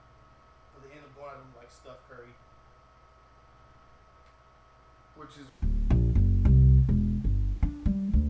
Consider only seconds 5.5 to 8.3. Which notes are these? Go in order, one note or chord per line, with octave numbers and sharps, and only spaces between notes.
D1
A#1
F#1
C2
E1
G1
D4
G3
D2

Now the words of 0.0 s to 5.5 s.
But they end up going out like Steph Curry. which is